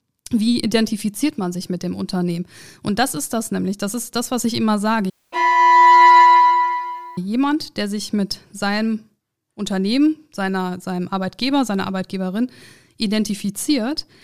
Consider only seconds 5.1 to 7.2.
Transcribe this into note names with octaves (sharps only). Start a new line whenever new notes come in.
F4 B5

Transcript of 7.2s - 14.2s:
Jemand, der sich mit seinem Unternehmen, seiner, seinem Arbeitgeber, seiner Arbeitgeberin identifiziert,